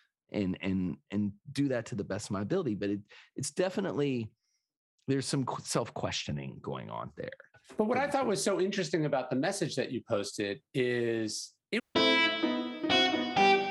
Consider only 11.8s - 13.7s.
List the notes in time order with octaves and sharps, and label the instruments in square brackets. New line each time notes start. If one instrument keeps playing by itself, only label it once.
[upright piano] A3 C4 [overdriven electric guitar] E4
[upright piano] B3 D#4
D#4
[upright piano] C4 E4 [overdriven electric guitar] F#4
[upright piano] B3 D#4
[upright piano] G3 B3 [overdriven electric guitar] G4